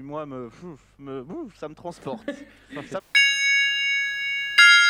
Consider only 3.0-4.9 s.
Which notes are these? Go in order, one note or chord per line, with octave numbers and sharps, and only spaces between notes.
G#6 C#7 F7
F6 G#6 C7 F7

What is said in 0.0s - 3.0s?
moi me, me ça me transporte. ça